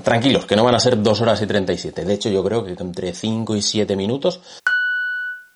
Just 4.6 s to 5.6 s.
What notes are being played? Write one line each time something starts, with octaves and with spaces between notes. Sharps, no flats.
F#6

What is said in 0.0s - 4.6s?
Tranquilos, que no van a ser 2 horas y 37. De hecho, yo creo que entre 5 y 7 minutos